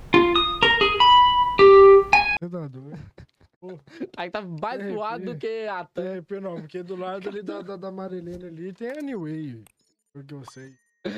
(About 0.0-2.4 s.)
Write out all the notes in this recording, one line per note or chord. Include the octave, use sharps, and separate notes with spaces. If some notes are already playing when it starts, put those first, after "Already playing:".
F4
D#6
A#4
G#4
B5
G4
G#5